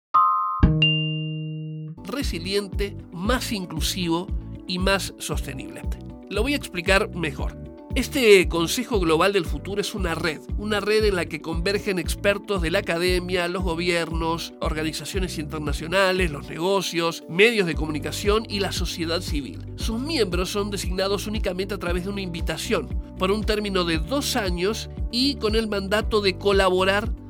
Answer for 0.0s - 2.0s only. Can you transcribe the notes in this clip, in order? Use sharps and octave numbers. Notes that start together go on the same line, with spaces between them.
C6 D#6 E6
D#3
F7